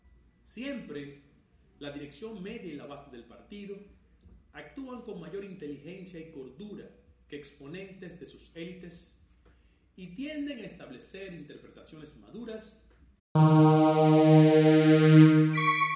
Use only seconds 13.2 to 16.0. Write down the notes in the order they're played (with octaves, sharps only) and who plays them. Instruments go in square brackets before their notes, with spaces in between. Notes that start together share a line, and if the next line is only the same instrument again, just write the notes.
[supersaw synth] D#3
C#6 B6 D7